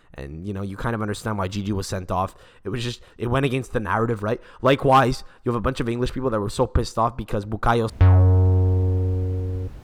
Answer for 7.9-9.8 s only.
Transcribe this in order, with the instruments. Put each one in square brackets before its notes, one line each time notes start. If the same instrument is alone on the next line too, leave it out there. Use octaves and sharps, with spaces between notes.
[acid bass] F#2